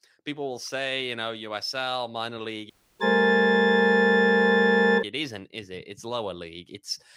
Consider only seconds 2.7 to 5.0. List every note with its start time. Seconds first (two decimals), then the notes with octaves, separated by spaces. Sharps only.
3.01 G3 A3 A#4 C5 G#5 A6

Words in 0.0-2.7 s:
people will say, you know, USL minor league.